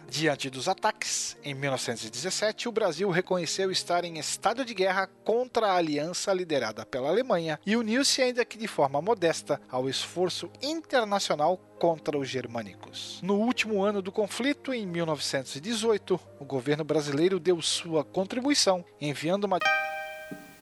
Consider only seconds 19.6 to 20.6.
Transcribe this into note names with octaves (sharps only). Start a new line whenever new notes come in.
D#5 G5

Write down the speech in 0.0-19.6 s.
Diante dos ataques, em 1917, o Brasil reconheceu estar em estado de guerra contra a aliança liderada pela Alemanha e uniu-se, ainda que de forma modesta, ao esforço internacional contra os germânicos. No último ano do conflito, em 1918, o governo brasileiro deu sua contribuição, enviando uma